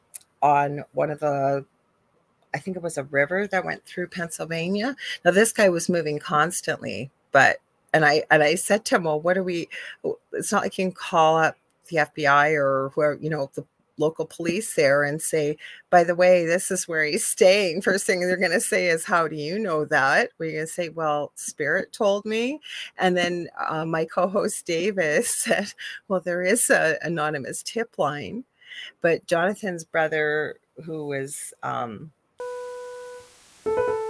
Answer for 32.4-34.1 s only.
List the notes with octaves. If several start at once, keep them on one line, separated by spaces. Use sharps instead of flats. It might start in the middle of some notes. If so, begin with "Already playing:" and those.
Already playing: B4
A4
B4
A4